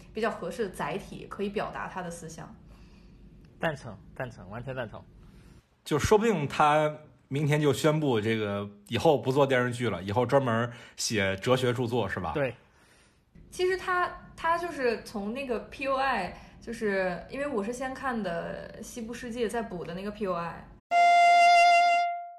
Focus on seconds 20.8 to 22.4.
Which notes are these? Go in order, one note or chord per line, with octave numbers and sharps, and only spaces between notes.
F5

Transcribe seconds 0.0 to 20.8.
比较合适的载体，可以表达他的思想。赞成，赞成，完全赞成。就说不定他明天就宣布这个以后不做电视剧了，以后专门写哲学著作，是吧？对，其实他他就是从那个 POI。就是因为我是先看的《西部世界》，再补的那个 POI，